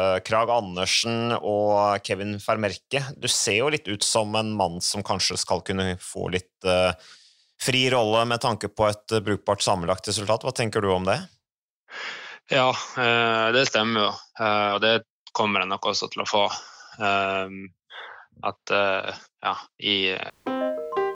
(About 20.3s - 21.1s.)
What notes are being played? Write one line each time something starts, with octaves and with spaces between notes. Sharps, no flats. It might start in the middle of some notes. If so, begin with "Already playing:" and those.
C4 F4
D#5
A#4
G4 C6